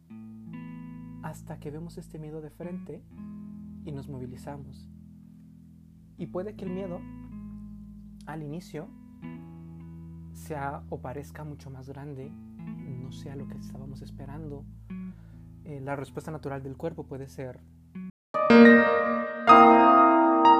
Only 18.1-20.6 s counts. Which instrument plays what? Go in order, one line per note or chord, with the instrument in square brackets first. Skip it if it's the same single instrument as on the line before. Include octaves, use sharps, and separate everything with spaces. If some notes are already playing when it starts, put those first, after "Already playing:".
[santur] D5 D#5
[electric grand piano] A#3 [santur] C5
[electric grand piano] A#6
[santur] A#3 C4 E4 [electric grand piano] F5 D#6
[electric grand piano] A#5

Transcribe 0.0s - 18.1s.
Hasta que vemos este miedo de frente y nos movilizamos. Y puede que el miedo al inicio sea o parezca mucho más grande, no sea lo que estábamos esperando, eh, la respuesta natural del cuerpo puede ser